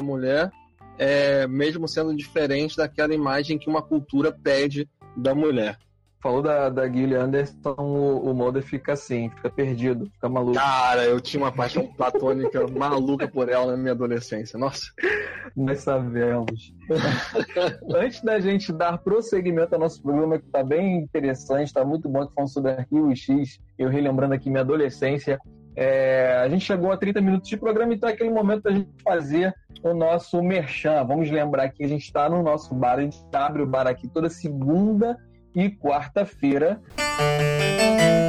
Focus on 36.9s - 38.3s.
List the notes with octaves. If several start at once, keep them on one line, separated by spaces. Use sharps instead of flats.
D4
D3
D3
G3
A3 A5
E3 B5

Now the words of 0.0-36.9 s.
mulher, é, mesmo sendo diferente daquela imagem que uma cultura pede da mulher. Falou da, da Gillian Anderson, o, o Mulder fica assim, fica perdido, fica maluco. Cara, eu tinha uma paixão platônica maluca por ela na minha adolescência, nossa. Nós sabemos. Antes da gente dar prosseguimento ao nosso programa, que está bem interessante, está muito bom, que falando sobre Arquivo X, eu relembrando aqui minha adolescência, é, a gente chegou a 30 minutos de programa, então é aquele momento da gente fazer o nosso merchan. Vamos lembrar que a gente está no nosso bar, a gente abre o bar aqui toda segunda e quarta-feira,